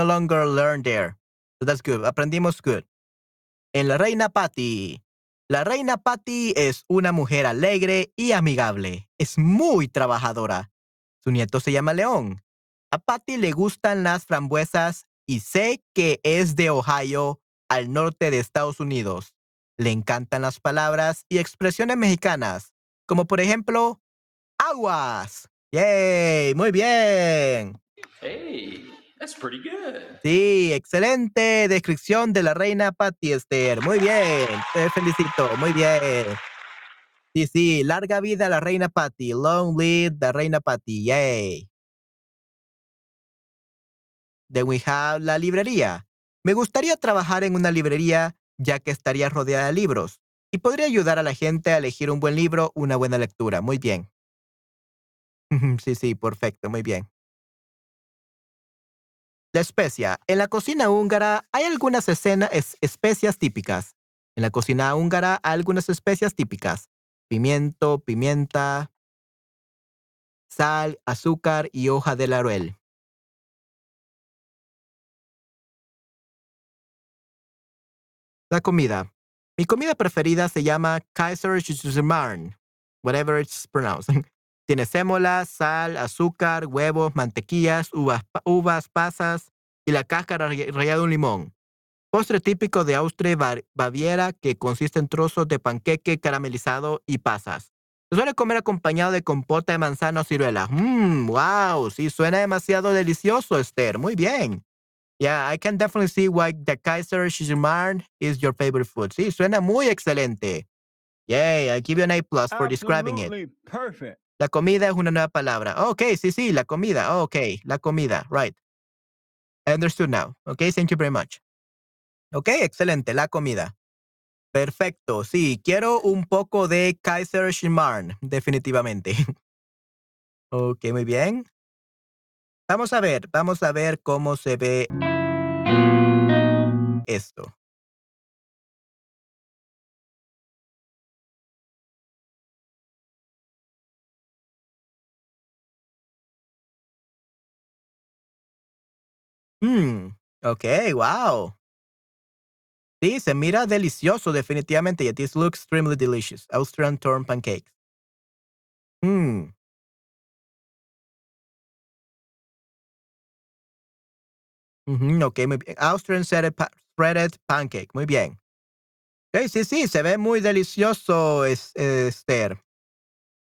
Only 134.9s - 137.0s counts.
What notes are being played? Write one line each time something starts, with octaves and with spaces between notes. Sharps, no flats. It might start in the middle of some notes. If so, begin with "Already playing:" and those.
Already playing: F#2 C#3 F3
E4
A#2 F#3 B3 F4
D#4